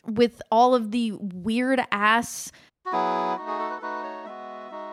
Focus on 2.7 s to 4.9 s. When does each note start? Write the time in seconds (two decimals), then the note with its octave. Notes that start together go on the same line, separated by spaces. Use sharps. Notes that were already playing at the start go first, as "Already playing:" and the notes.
2.86 F#4
2.92 F#3 B3 E4 G#4
3.37 A3 D#4 F#4
3.47 G#4
3.59 A4
3.70 B4
3.77 A4
3.82 A3 D#4 F#4 B4
4.04 C#5
4.25 G#3 B3 F#4 E5
4.71 G#3 D#4 F#4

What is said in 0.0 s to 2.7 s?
with all of the weird ass